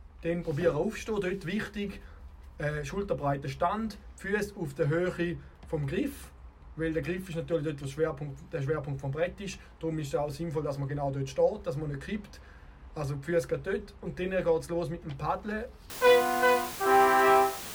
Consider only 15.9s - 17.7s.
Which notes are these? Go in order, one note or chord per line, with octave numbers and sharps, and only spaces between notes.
B3 F4 B4
B4
C4 E4 G4
E5